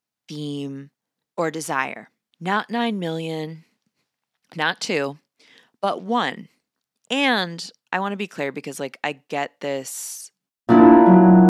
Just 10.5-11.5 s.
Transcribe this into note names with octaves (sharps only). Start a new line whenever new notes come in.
A#2 D4 E4
F#3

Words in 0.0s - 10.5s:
theme, or desire. Not 9 million, not two, but one. And I want to be clear because, like, I get this